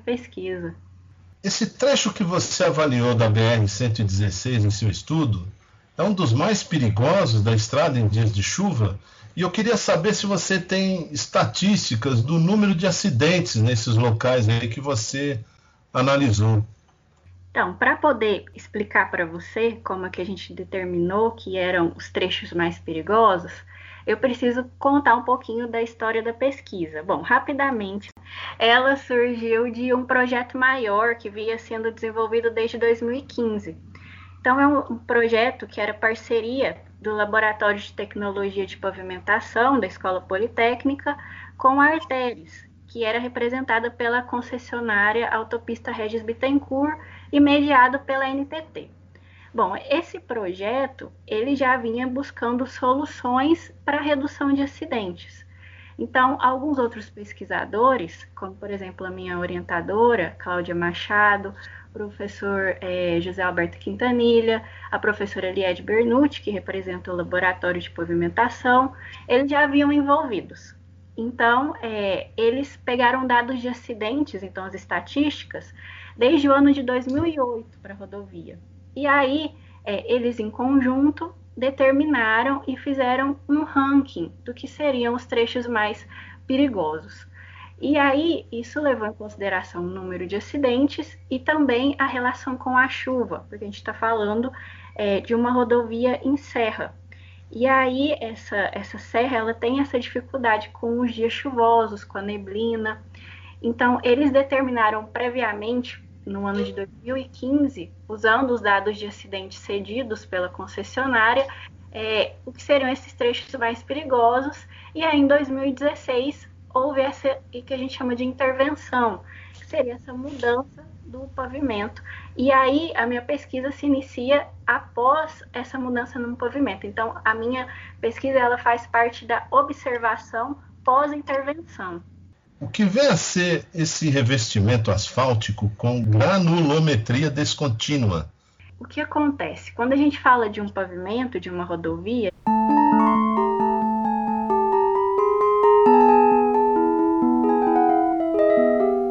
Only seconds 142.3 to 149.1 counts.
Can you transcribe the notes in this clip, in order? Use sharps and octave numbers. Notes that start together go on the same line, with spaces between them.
A3 A5
D4 A5
A#5
A3
C#6
C6
A3
G4 A#5
A3 A5
A3 A5
A3 G#5
A3 A5
G4 A5
G4 A#5
G4 B5
G#4 C6
G#4 C6
G#4 A#5
B3 A5
G#5
A5
G#4 G#5
B3
G#4 A5
E4
E4
B3
G#4
G#5
G5
E4
F#5
E4 F5
E4
E5
G#4 D#5
E5
B3
G4 F5